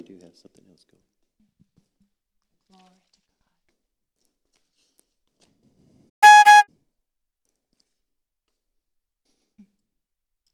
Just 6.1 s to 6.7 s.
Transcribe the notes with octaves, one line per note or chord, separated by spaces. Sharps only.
G#5
G#5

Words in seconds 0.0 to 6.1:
do have something else, go. Glory to